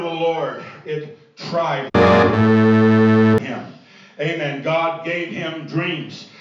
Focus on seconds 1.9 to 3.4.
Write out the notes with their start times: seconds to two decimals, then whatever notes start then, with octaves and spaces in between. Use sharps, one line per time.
1.94 F#2 A#2 G#3 D4
2.33 A2